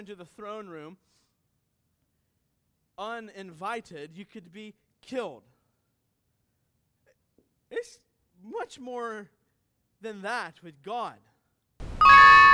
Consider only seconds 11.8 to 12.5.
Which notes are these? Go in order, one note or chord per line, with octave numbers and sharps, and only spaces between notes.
C#6 D#6 G#6 A6 C#7